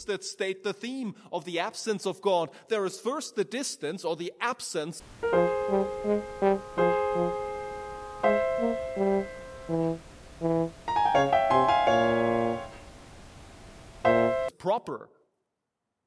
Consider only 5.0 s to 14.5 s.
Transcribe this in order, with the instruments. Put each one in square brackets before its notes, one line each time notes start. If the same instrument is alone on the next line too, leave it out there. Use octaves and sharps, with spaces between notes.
[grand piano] A#4
[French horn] F3 [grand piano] G#4 C5
[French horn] G3
G#3
G3
[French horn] F3 [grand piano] G#4 C5
[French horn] F3
[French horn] G#3 [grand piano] C5 E5
[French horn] A#3
G3
E3
E3
[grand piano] A#5
G#5
G5
[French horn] C#3 [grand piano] C#5 F5
[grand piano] E5 G5
[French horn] C3 [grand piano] G#5 C6
[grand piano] F5 G#5
[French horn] A#2 [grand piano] C#5 F5
[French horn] A#2 [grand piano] C5 E5